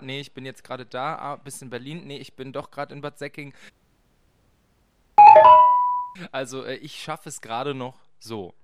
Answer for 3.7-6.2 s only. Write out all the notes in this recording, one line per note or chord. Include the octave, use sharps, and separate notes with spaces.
G#5
A5
D#5
B5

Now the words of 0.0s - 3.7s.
Nee, ich bin jetzt gerade da. Ah, bist in Berlin? Nee, ich bin doch gerade in Bad Säcking.